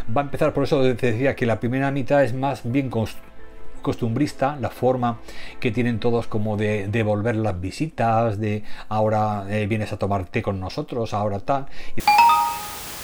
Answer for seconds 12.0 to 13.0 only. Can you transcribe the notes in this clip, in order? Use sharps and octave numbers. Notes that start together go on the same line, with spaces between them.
G#5
A#5
D#6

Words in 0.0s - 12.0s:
Va a empezar por eso te decía que la primera mitad es más bien costumbrista, la forma que tienen todos como de devolver las visitas, de ahora eh, vienes a tomar té con nosotros, ahora tal, y